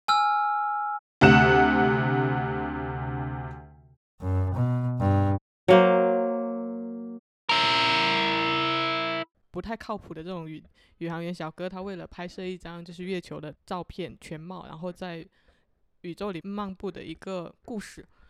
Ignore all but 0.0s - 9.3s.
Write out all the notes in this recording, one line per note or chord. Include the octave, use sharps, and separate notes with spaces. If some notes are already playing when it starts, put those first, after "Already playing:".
G#5 E6 F6
D2 C3 F#5 E7
F#2
B2
G2
F#3 A#3 C5
E4 A#4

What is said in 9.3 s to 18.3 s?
不太靠谱的这种宇宇航员小哥，他为了拍摄一张就是月球的照片全貌，然后在宇宙里漫步的一个故事，